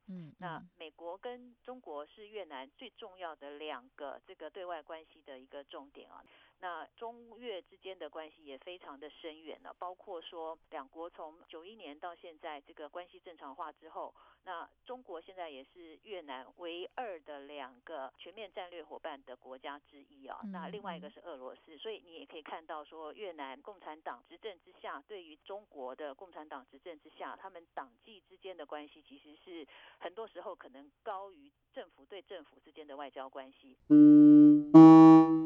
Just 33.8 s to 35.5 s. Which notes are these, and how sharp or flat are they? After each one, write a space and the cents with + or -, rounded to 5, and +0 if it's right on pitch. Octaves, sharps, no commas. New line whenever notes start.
D3 +20
E3 -45